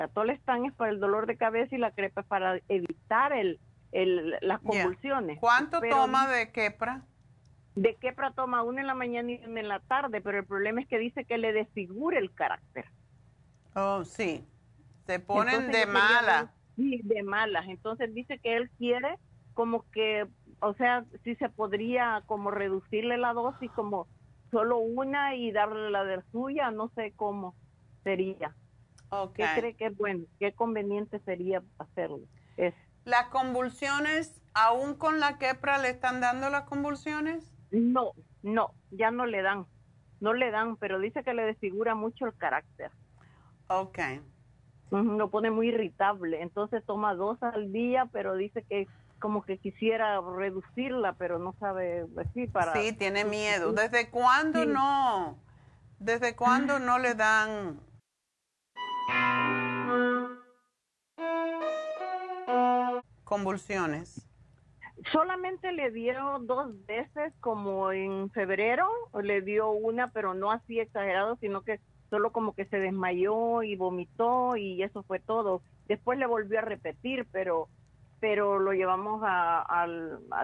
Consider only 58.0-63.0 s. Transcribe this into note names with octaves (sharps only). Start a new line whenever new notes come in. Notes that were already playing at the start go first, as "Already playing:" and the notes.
B5
B2 C4 F4
D4 G4
B3
E4
D#5
F#4
B3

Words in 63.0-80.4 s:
convulsiones? Solamente le dio dos veces, como en febrero, le dio una, pero no así exagerado, sino que solo como que se desmayó y vomitó y eso fue todo. Después le volvió a repetir, pero pero lo llevamos al,